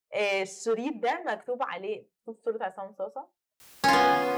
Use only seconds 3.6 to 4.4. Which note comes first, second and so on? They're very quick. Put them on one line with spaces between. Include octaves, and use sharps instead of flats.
C#4 F4 B3